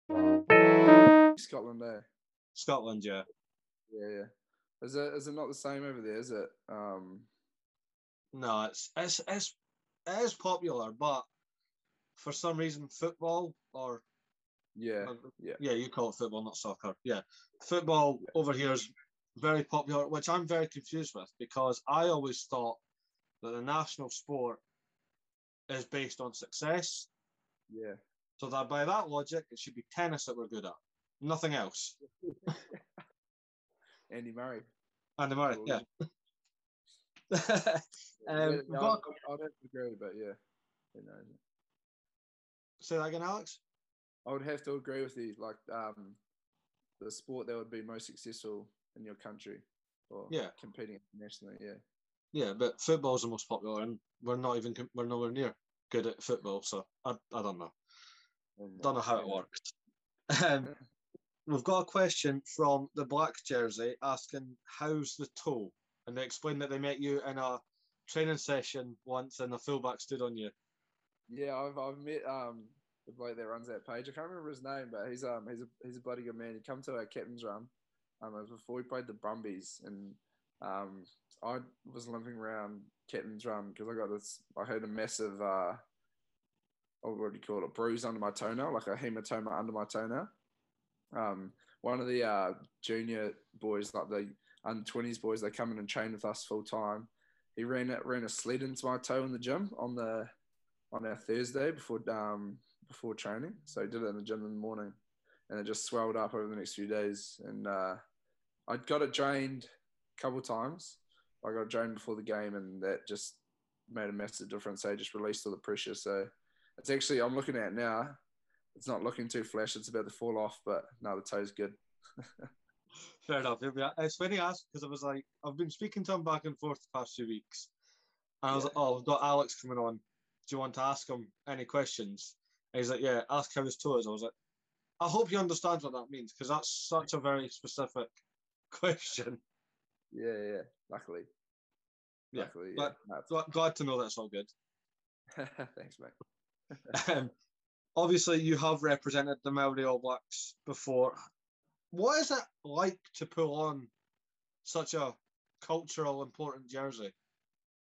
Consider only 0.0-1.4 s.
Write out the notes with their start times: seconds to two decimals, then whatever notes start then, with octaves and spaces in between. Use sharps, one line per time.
0.10 F#2 D#4
0.50 E3 F#3 E4 A4 D#5
0.87 D#4